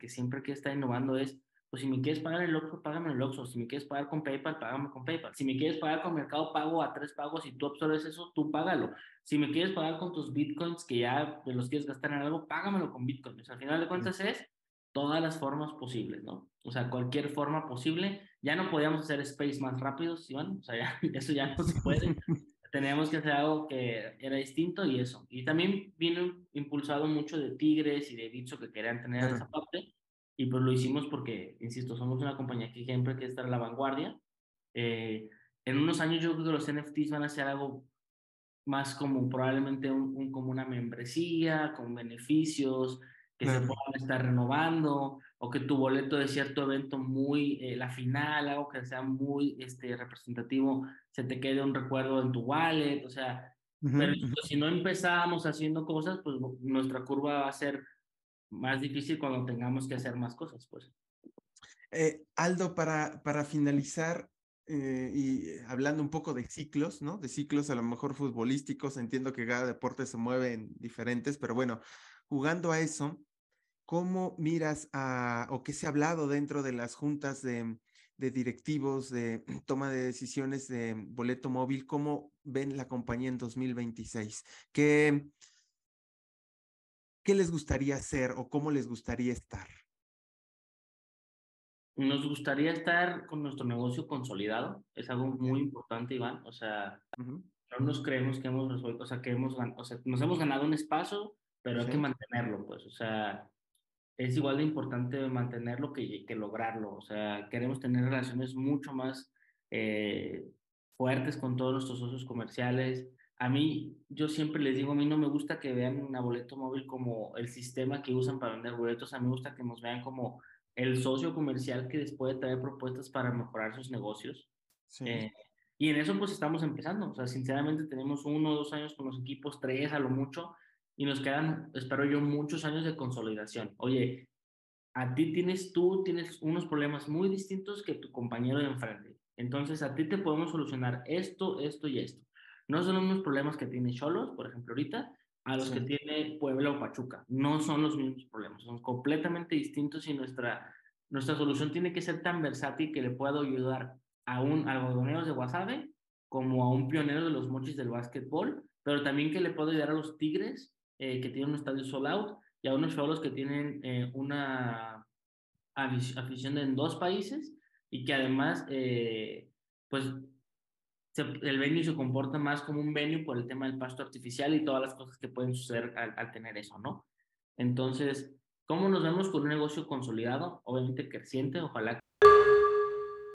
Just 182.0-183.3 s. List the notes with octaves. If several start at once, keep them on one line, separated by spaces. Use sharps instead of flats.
G#4 D6